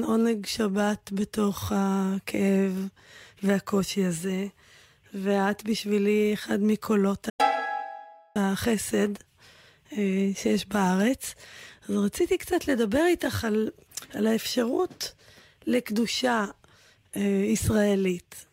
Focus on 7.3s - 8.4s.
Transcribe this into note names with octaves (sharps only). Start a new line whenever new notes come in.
E5 G5 G#5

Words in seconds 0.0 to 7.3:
עונג שבת בתוך הכאב והקושי הזה, ואת בשבילי אחד מקולות